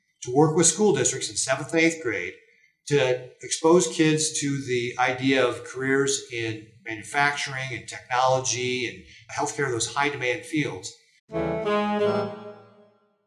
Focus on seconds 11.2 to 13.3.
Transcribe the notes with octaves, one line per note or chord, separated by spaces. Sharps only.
D#2 C#3 E3 G3 A3
G#3
A2 E3 G3 G#3
G#3